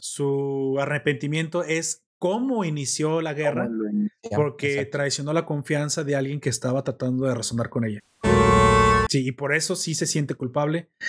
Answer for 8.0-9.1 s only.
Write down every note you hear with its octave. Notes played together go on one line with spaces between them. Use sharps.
A#1 D#2 A#2 F#3 G#3 A3 C#6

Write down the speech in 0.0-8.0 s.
Su arrepentimiento es cómo inició la guerra. Porque Exacto. traicionó la confianza de alguien que estaba tratando de razonar con ella.